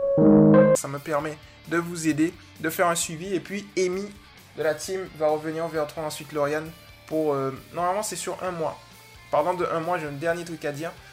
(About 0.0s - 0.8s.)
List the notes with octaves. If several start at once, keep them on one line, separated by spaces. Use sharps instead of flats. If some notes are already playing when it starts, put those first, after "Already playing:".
Already playing: C#5
D#3 G#3
C5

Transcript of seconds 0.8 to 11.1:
ça me permet de vous aider, de faire un suivi. Et puis, Amy de la team va revenir vers toi ensuite, Lauriane, pour... Euh, normalement, c'est sur un mois. Pardon de un mois, j'ai un dernier truc à dire,